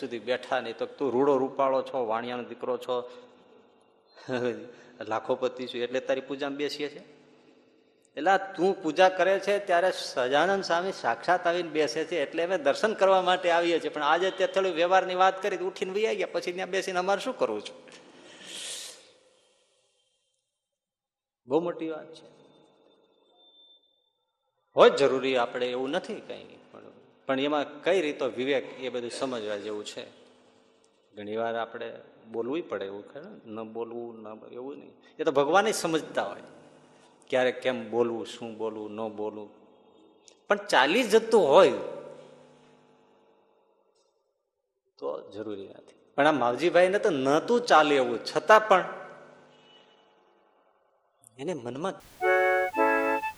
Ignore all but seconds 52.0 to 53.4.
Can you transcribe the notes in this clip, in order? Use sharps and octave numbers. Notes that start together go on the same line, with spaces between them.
F#4 A4 C#5 F#5
C#4 E4 A4 C#5 A5
A5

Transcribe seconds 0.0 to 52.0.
સુધી બેઠા નહીં? તો તું રૂડો રૂપાળો છો, વાણિયાનો દીકરો છો? લાખોપતિ છું, એટલે તારી પૂજામાં બેસીએ છે એટલે તું પૂજા કરે છે ત્યારે સજાનંદ સ્વામી સાક્ષાત આવીને બેસે છે, એટલે અમે દર્શન કરવા માટે આવીએ છીએ. પણ આજે ત્યાં થોડી વ્યવહારની વાત કરી ઉઠીને વી ગયા. પછી ત્યાં બેસીને અમારે શું કરવું છું? બહુ મોટી વાત છે. હોય જરૂરી આપણે એવું નથી કંઈ, પણ પણ એમાં કઈ રીતો વિવેક એ બધું સમજવા જેવું છે? ઘણીવાર આપણે બોલવું પડે એવું ખરું ન? બોલવું, ન એવું નહીં. એ તો ભગવાન સમજતા હોય. ક્યારેક કેમ બોલવું, શું બોલવું, ન બોલવું. પણ ચાલી જતું હોય તો જરૂરી નથી. પણ આ માવજીભાઈને તો નહોતું ચાલે એવું. છતાં પણ એને મનમાં